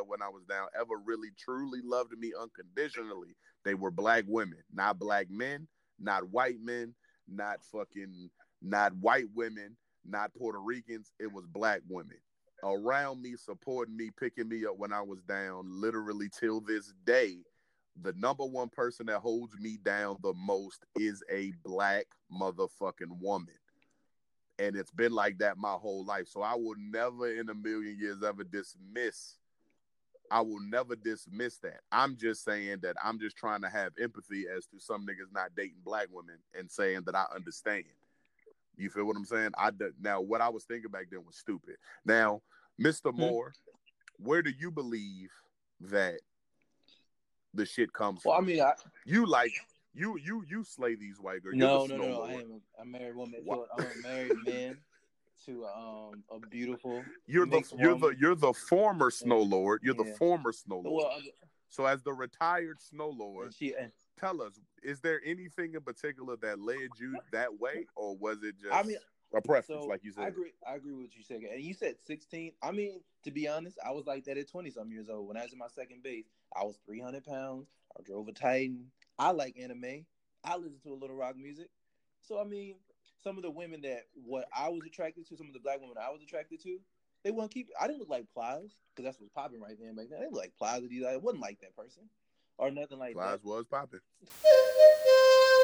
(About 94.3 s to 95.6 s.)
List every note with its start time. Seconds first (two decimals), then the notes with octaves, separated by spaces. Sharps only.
94.44 D#5
94.51 C5
94.78 D#5
95.05 C5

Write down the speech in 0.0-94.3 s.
up when I was down, ever really truly loved me unconditionally, they were black women, not black men, not white men, not fucking, not white women, not Puerto Ricans. It was black women around me, supporting me, picking me up when I was down, literally till this day the number one person that holds me down the most is a black motherfucking woman. And it's been like that my whole life. So I will never in a million years ever dismiss. I will never dismiss that. I'm just saying that I'm just trying to have empathy as to some niggas not dating black women and saying that I understand. You feel what I'm saying? I d- now what I was thinking back then was stupid. Now, Mr. Moore, where do you believe that the shit comes from? Well, I mean, I, you like you you you slay these white girls. no, no, no, no. I lord. am a, a married woman. So I'm a married man to um a beautiful. You're the mixed you're the you're the former snow lord. You're the former snow lord. Well, So as the retired snow lord, and she and tell us, is there anything in particular that led you that way, or was it just I mean, a preference, so like you said? I agree. I agree with what you said. And you said 16. I mean, to be honest, I was like that at 20 some years old. When I was in my second base, I was 300 pounds. I drove a Titan. I like anime. I listen to a little rock music. So I mean, some of the women that what I was attracted to, some of the black women I was attracted to, they wouldn't keep. I didn't look like Plies because that's what's popping right then back then. They look like Plies. I wasn't like that person or nothing like that. Plies was popping. that.